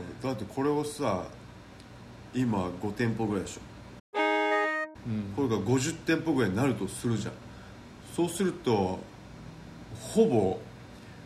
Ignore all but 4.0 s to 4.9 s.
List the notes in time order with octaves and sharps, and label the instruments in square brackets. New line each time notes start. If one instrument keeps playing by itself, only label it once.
[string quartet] D#4 [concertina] G#4
[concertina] D#5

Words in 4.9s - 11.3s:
これが50店舗ぐらいになるとするじゃん。そうするとほぼ